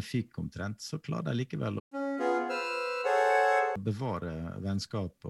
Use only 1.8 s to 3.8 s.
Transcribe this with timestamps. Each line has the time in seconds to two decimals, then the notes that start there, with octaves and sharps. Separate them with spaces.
1.93 C#4
2.19 B3 F4 G#4
2.49 B4 C5 E6 F6
3.05 G#4 A4 C5 C#5 F#5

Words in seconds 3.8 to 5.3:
å bevare vennskap.